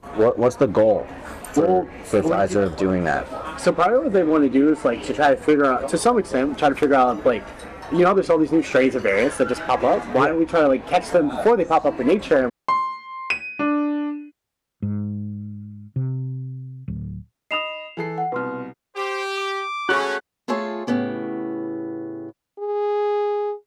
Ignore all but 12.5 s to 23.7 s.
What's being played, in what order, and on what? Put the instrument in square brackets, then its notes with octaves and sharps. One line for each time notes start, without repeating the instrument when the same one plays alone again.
[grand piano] C6
D#7
D4
[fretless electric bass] G#2
C3
D1
[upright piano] D#5 B5 D#6 [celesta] C7 E7 F7
[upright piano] E3 A4 C7
[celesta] F#5
[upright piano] C2 B2 [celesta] B4 C6 F6
[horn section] G4 [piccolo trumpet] C5
[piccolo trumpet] D6
[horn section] A3 C#4 [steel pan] F#4 G#4 [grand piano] B5 F#6
[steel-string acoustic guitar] A3 F4 G#4 A4 C#5 F5
A2 C#3 B3 G4
[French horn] G#4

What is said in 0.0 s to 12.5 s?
What What's the goal for, Well, for Pfizer of doing that? So probably what they want to do is like to try to figure out, to some extent, try to figure out like, you know, there's all these new strains of variants that just pop up. Why don't we try to like catch them before they pop up in nature, and